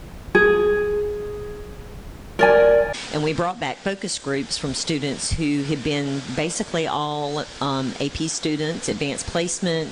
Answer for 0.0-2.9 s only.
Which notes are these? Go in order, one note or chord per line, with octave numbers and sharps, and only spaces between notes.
G#4
A#4 D5 G#5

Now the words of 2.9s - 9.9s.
and we brought back focus groups from students who had been basically all um, AP students, advanced placement.